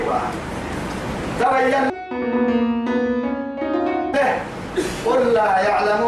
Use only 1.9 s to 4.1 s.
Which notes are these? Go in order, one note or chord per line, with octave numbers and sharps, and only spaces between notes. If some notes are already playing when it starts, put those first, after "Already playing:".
Already playing: F#4
B3
A#3
B3
A#3
B3
C#4
C#4
D#4
F4
F#4